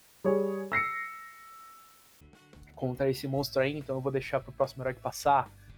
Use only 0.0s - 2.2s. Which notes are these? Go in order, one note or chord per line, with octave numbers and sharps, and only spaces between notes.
G3 G#4 C#5
E6 A#6 C7 C#7